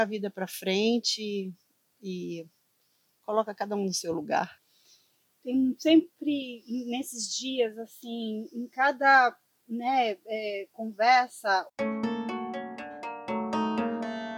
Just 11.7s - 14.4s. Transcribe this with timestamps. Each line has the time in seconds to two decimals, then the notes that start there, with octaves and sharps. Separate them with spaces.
11.79 A3 C#4
12.03 A#3 A4
12.29 F#4
12.54 C#4
12.78 D3
13.03 A#3
13.28 F#3 A3
13.53 A3 D#4
13.78 C#3 A#3
14.02 A3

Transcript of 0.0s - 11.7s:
a vida para frente e coloca cada um no seu lugar. Tem sempre nesses dias assim, em cada né, é, conversa